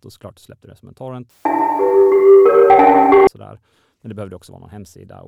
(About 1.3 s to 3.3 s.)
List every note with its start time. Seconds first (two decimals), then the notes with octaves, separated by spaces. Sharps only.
1.45 E4 E5 G#5
1.79 G4 B4
2.12 G4
2.46 A#4 C#5
2.70 G5
2.78 C#4 E5 G#5
3.12 G4